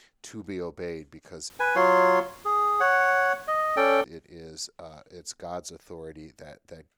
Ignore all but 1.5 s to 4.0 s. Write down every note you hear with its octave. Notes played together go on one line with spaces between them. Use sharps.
B4 G#5
F#3 F4 C#5 C6
G#4
C#5 F#5
D#5
C#4 A4 D5 G5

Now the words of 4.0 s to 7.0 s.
it is uh, it's God's authority that, that,